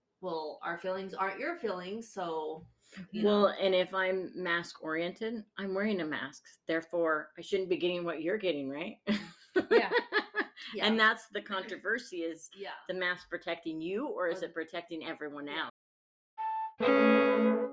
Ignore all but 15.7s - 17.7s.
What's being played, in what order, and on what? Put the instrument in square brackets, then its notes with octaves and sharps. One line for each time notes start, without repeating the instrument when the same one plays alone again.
[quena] A5
[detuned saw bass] A3 [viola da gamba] C#4 G#4 [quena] B4